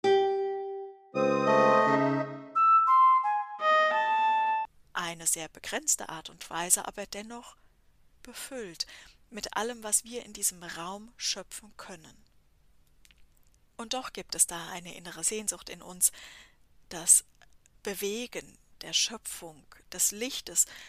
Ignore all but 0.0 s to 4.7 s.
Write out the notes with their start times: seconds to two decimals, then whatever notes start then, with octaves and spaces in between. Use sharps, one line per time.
0.04 G4
1.15 C#2 C4 D#6
1.46 A3 D#5
1.87 C#3 D#4 E5
2.56 E6
2.87 C6
3.23 G#5
3.61 D#5
3.94 A5